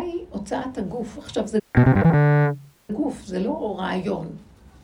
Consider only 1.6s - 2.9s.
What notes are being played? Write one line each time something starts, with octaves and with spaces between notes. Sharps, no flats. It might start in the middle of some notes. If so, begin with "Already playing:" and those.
B2
C3
G2
E3
D3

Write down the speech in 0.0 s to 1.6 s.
היא הוצאת הגוף. עכשיו זה